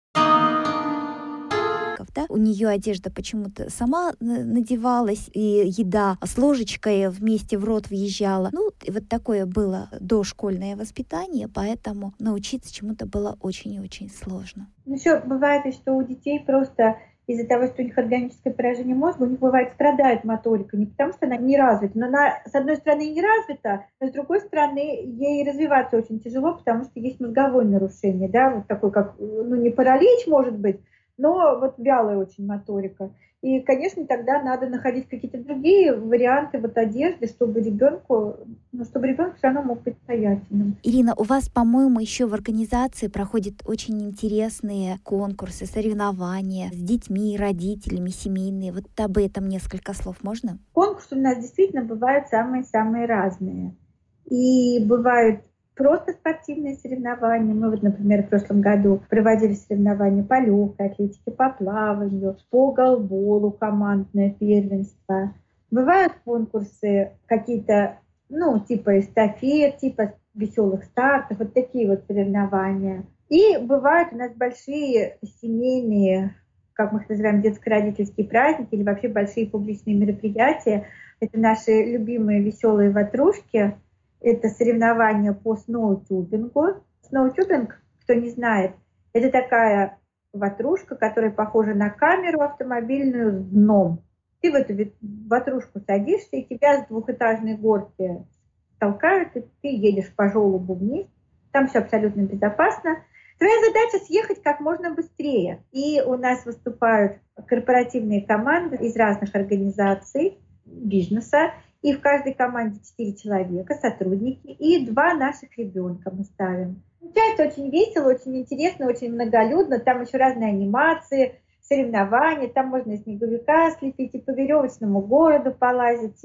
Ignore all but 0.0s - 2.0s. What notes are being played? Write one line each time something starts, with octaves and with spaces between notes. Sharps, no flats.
A#3 B3 D#4 D#5 F5
D4
F4 G#4 A4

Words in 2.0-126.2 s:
да, у нее одежда почему-то сама надевалась, и еда с ложечкой вместе в рот въезжала. Ну, вот такое было дошкольное воспитание, поэтому научиться чему-то было очень и очень сложно. Ну, еще бывает, что у детей просто из-за того, что у них органическое поражение мозга, у них бывает страдает моторика, не потому что она не развита, но она, с одной стороны, не развита, но с другой стороны, ей развиваться очень тяжело, потому что есть мозговое нарушение, да, вот такой, как, ну, не паралич, может быть, но вот вялая очень моторика. И, конечно, тогда надо находить какие-то другие варианты вот одежды, чтобы ребенку, ну, чтобы ребенок все равно мог быть самостоятельным. Ирина, у вас, по-моему, еще в организации проходят очень интересные конкурсы, соревнования с детьми, родителями, семейные. Вот об этом несколько слов можно? Конкурсы у нас действительно бывают самые-самые разные. И бывают просто спортивные соревнования. Мы вот, например, в прошлом году проводили соревнования по легкой атлетике, по плаванию, по голболу, командное первенство. Бывают конкурсы какие-то, ну, типа эстафет, типа веселых стартов, вот такие вот соревнования. И бывают у нас большие семейные, как мы их называем, детско-родительские праздники или вообще большие публичные мероприятия. Это наши любимые веселые ватрушки– это соревнования по сноутюбингу. Сноутюбинг, кто не знает, это такая ватрушка, которая похожа на камеру автомобильную с дном. Ты в эту ватрушку садишься, и тебя с двухэтажной горки толкают, и ты едешь по желобу вниз. Там все абсолютно безопасно. Твоя задача съехать как можно быстрее. И у нас выступают корпоративные команды из разных организаций бизнеса. И в каждой команде 4 человека, сотрудники, и два наших ребенка мы ставим. Получается очень весело, очень интересно, очень многолюдно. Там еще разные анимации, соревнования. Там можно и снеговика слепить, и по веревочному городу полазить.